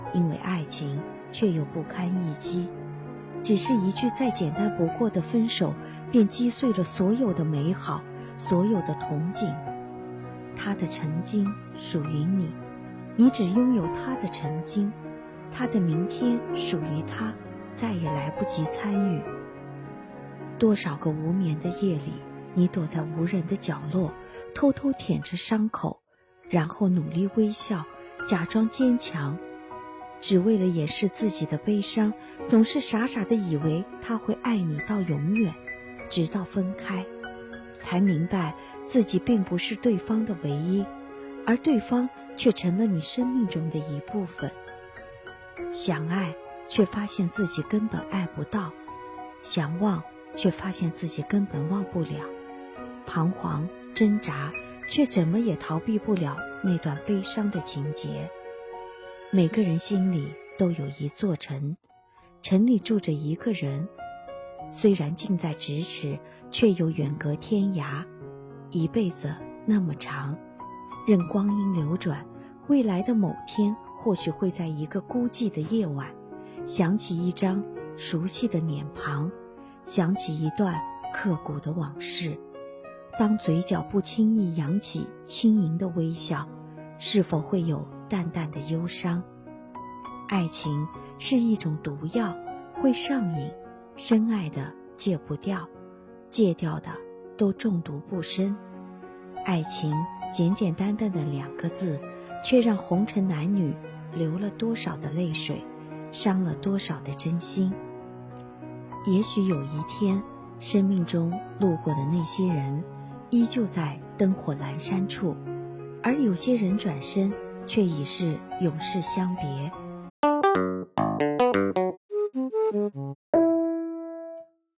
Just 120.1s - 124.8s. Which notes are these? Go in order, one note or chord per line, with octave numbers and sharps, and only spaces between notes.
D4
G4
F#2
G#1
D3
B3
G2
F#3
G#4
C4
A4
G#3
C#3
E4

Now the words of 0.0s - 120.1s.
因为爱情却又不堪一击。只是一句再简单不过的分手，便击碎了所有的美好，所有的憧憬。他的曾经属于你，你只拥有他的曾经，他的明天属于他，再也来不及参与。多少个无眠的夜里，你躲在无人的角落，偷偷舔着伤口，然后努力微笑，假装坚强。只为了掩饰自己的悲伤，总是傻傻的以为他会爱你到永远，直到分开，才明白自己并不是对方的唯一，而对方却成了你生命中的一部分。想爱，却发现自己根本爱不到；想忘，却发现自己根本忘不了。彷徨挣扎，却怎么也逃避不了那段悲伤的情节。每个人心里都有一座城，城里住着一个人，虽然近在咫尺，却又远隔天涯。一辈子那么长，任光阴流转，未来的某天，或许会在一个孤寂的夜晚，想起一张熟悉的脸庞，想起一段刻骨的往事。当嘴角不轻易扬起轻盈的微笑，是否会有？淡淡的忧伤，爱情是一种毒药，会上瘾，深爱的戒不掉，戒掉的都中毒不深。爱情简简单单的两个字，却让红尘男女流了多少的泪水，伤了多少的真心。也许有一天，生命中路过的那些人，依旧在灯火阑珊处，而有些人转身，却已是永世相别。